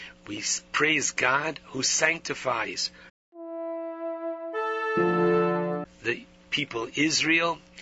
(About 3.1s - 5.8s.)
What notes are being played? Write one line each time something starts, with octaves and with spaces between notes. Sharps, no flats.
E4
A4
D3 F3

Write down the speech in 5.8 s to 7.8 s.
the people Israel,